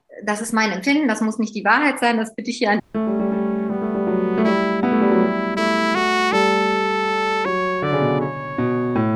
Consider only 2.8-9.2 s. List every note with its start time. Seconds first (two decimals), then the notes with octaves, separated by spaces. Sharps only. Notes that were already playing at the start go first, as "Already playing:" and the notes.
2.94 A3 C#4
3.07 G3
3.20 G3
3.32 G3
3.70 G3 B3
3.82 A3
3.95 G3
4.07 F#3
4.38 A3
4.44 G3 E4
4.83 B3 E4
4.92 A3
5.01 G3
5.11 F#3
5.20 G3
5.57 A3 E4
5.95 A3 F#4
6.32 G3 A4
7.45 F#3 C#5
7.82 D3 D5
7.93 C#3
8.01 B2
8.20 C#5
8.58 B2
8.95 A2